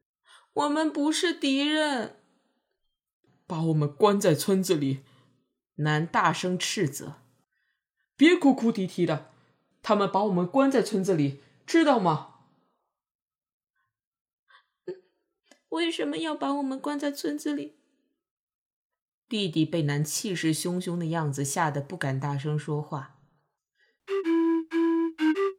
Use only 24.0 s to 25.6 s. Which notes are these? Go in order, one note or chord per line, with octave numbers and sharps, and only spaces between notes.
G4
E4
E4
D#4
G4